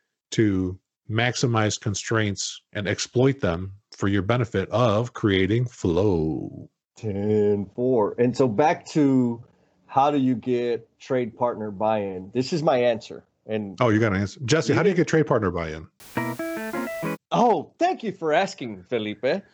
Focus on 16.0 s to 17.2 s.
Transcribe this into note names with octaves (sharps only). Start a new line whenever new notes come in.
B2 A#3 E4 A#4
E4
A3
A#3 C4 C#4 F4
E5
E3 G#3 C#4 B4